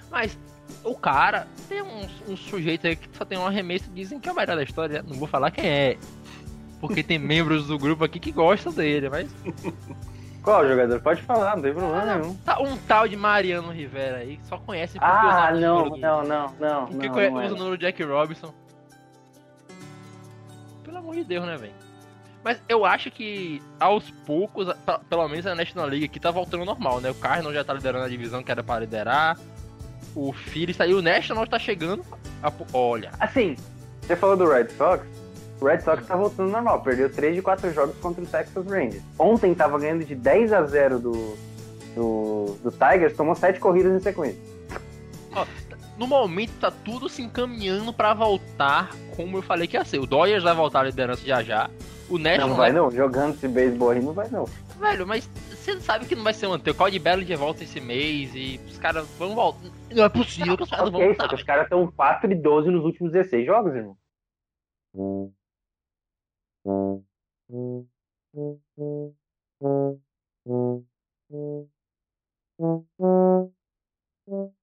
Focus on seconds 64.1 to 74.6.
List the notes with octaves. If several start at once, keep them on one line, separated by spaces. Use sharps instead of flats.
G2
G2
B2
D3
D3
C#3
B2
D3
E3
F#3
G3